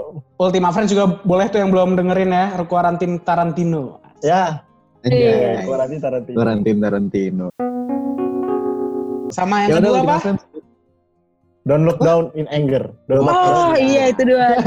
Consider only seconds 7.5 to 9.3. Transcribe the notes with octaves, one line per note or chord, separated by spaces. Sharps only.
B3
C#4
F#4
F#4
G#4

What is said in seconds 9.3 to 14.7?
Sama yang Ya udah kedua apa? Friends. Don't look down in anger. Don't look oh down. iya itu dua